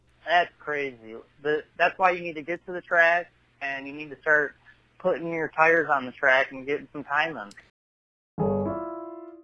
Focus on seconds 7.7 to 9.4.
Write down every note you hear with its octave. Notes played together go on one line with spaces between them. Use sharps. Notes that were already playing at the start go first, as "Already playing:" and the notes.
G1 G#4 C#5
E4 F4 D5